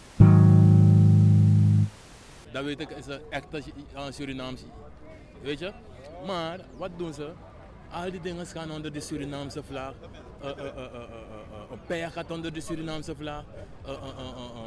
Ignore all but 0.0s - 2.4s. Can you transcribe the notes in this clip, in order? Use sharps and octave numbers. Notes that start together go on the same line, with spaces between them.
G#2 D#3 F#3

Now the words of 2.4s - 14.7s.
Dan weet ik, is een echte uh, Surinaams. Weet je? Maar, wat doen ze? Al die dingen gaan onder de Surinaamse vlag. Uh, uh, uh, gaat onder de Surinaamse vlag.